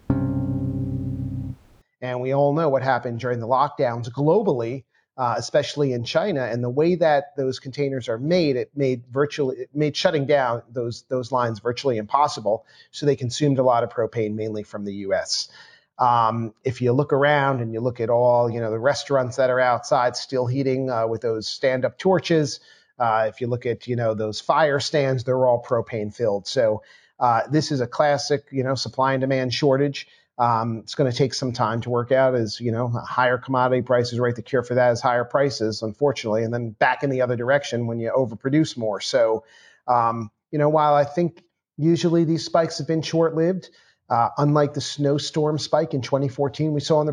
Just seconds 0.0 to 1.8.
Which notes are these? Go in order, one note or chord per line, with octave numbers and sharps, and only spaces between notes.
B1 G2 C3 C#4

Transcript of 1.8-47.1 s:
And we all know what happened during the lockdowns globally uh, especially in China. And the way that those containers are made, it made virtually it made shutting down those those lines virtually impossible. So they consumed a lot of propane, mainly from the U.S. Um, if you look around and you look at all, you know, the restaurants that are outside still heating uh, with those stand-up torches. Uh, if you look at, you know, those fire stands, they're all propane filled. So uh, this is a classic, you know, supply and demand shortage. Um, it's going to take some time to work out as, you know, higher commodity prices, right? The cure for that is higher prices, unfortunately, and then back in the other direction when you overproduce more. So, um, you know, while I think usually these spikes have been short lived, Uh, unlike the snowstorm spike in 2014 we saw in the